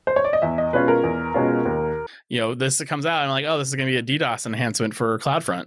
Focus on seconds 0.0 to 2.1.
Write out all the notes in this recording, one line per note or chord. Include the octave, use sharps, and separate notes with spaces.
C5
C#5
D5
D#5
E2 E5
D#5
B2 G#3 C#4 F4 B4
A#4
E2
B2 G#3 C#4 F4
D#2